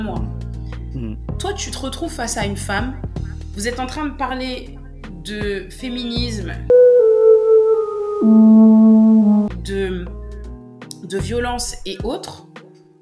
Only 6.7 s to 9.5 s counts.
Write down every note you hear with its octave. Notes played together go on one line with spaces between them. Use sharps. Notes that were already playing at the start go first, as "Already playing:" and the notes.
Already playing: B4
A4
G#4
G#4
A3
G#3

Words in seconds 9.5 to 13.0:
de, de violence et autres.